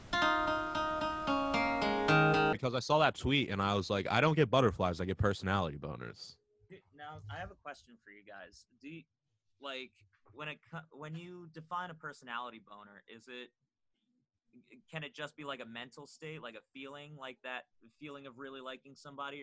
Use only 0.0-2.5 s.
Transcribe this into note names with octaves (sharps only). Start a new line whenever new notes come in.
F4
D#4
D#4
D#4
D#4
C#4
A#3
G#3
D#3
D#3